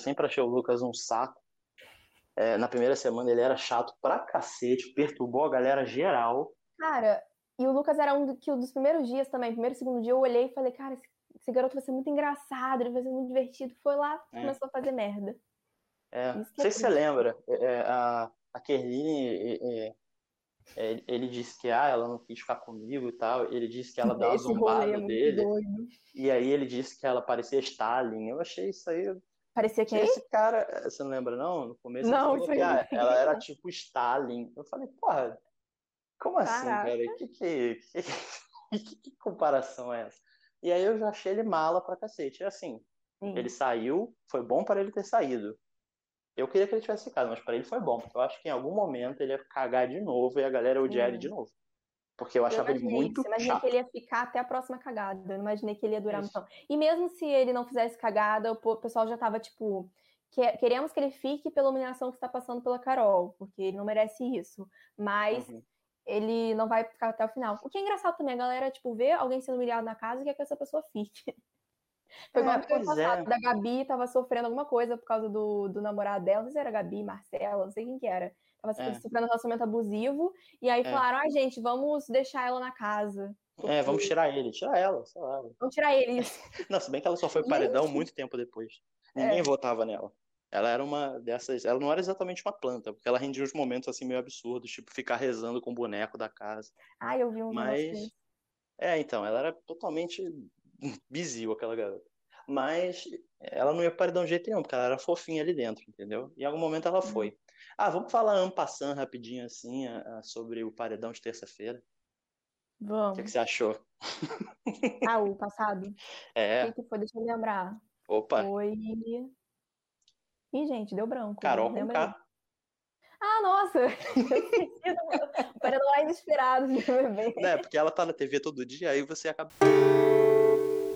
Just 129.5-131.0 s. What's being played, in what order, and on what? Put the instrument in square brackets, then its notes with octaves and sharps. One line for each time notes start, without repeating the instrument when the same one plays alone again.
[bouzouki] C#3 A3 [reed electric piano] D#4 G4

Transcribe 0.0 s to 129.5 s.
sempre achei o Lucas um saco. É, na primeira semana ele era chato pra cacete, perturbou a galera geral. Cara, e o Lucas era um do- que um dos primeiros dias também, primeiro, segundo dia, eu olhei e falei, cara, esse, esse garoto vai ser muito engraçado, ele vai ser muito divertido. Foi lá, É. começou a fazer merda. É, não que é sei se você lembra, é, é, a, a Kerline, ele disse que ah, ela não quis ficar comigo e tal, ele disse que ela dava zombada dele, doido. e aí ele disse que ela parecia Stalin. Eu achei isso aí. Parecia que Esse cara, você não lembra, não? No começo ele Não, falou que ah, ela era tipo Stalin. Eu falei, porra, como assim, Caraca. cara? Que, que, que, que, comparação é essa? E aí eu já achei ele mala pra cacete. E assim, Sim. ele saiu, foi bom para ele ter saído. Eu queria que ele tivesse ficado, mas para ele foi bom, porque eu acho que em algum momento ele ia cagar de novo e a galera ia odiar ele de novo. Porque eu Eu achava ele imaginei muito isso, eu imaginei chato. que ele ia ficar até a próxima cagada. Eu não imaginei que ele ia durar Isso. muito. E mesmo se ele não fizesse cagada, o pessoal já tava tipo. "Que- Queremos que ele fique pela humilhação que está passando pela Carol, porque ele não merece isso. Mas Uhum. Ele não vai ficar até o final. O que é engraçado também, a galera, tipo, vê alguém sendo humilhado na casa e quer que essa pessoa fique. Foi igual É, no ano é. da Gabi tava sofrendo alguma coisa por causa do, do namorado dela, não sei se era Gabi, Marcela, não sei quem que era. Tava É. sofrendo um relacionamento abusivo, e aí É. falaram, ai gente, vamos deixar ela na casa. É, vamos tirar ele, tirar ela, sei lá. Vamos tirar ele. Não, se bem que ela só foi paredão muito tempo depois. Ninguém É. votava nela. Ela era uma dessas. Ela não era exatamente uma planta, porque ela rendia uns momentos assim meio absurdos, tipo ficar rezando com o boneco da casa. Ai, eu vi um Mas. É, então, ela era totalmente bizil, aquela garota. Mas ela não ia pro paredão de jeito nenhum, porque ela era fofinha ali dentro, entendeu? Em algum momento ela foi. Ah, vamos falar en passant rapidinho assim ah, sobre o paredão de terça-feira. O que, Vamos. que você achou? Ah, o passado? O É, que que foi? Deixa eu lembrar. opa, Foi. Ih, gente, deu branco. Carol com? K. Ah, nossa! Paredão lá inesperado do bebê. Né? Porque ela tá na TV todo dia, aí você acaba